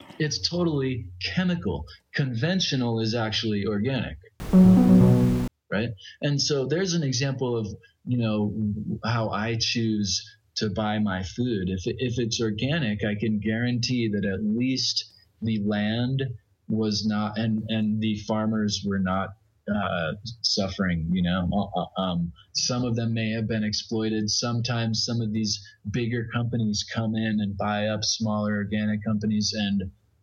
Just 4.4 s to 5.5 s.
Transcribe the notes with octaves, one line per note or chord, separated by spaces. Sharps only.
F#3
A2
B3
F#3
B2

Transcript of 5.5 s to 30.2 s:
right? And so there's an example of you know how I choose to buy my food. If if it's organic, I can guarantee that at least the land was not and and the farmers were not uh, suffering. You know, uh, uh, um, some of them may have been exploited. Sometimes some of these bigger companies come in and buy up smaller organic companies, and